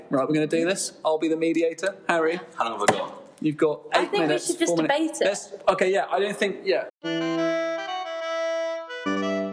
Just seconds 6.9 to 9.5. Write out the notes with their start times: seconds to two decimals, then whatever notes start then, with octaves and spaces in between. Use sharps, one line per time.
7.04 E3 D4
7.21 C4
7.38 E4
7.78 G4
7.88 F#4
8.05 E4
8.21 E4
8.89 B4
9.06 G2 D5
9.17 D5
9.22 E5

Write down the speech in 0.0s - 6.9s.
Right, we're going to do this. I'll be the mediator. Harry, How long have I got? You've got eight I think we should just four minutes. debate it. Let's- okay, yeah. I don't think. Yeah.